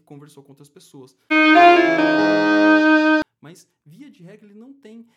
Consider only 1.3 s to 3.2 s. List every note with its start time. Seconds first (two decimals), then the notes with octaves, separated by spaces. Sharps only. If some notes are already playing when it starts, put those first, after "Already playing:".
Already playing: D#4
1.54 C#3 F4
1.75 E4
1.86 E3
1.97 D#4
2.17 G#2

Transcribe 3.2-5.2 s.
Mas via de regra ele não tem.